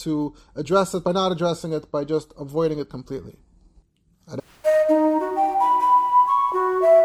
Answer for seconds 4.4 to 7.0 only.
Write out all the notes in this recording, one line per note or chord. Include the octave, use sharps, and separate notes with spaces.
D#5
D#4
F#4
G5
B5
B5
C#6
F#4
E5